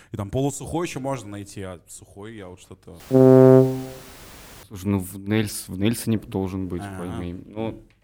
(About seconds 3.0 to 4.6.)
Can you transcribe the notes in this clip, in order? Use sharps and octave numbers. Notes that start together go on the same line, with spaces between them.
C3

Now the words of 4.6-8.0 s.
Слушай, ну в, Нельс, в Нельсоне должен быть, А. по моим. Ну,